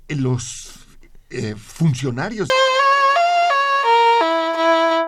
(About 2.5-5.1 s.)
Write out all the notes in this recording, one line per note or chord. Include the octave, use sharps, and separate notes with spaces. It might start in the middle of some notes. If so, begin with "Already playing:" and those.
Already playing: C5
C#5
F5
C#5
A#4
E4
E4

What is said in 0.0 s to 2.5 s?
los eh, funcionarios